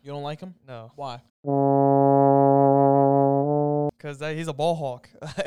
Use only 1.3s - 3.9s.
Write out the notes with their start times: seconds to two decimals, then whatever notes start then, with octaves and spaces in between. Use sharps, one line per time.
1.47 C#3
3.45 D3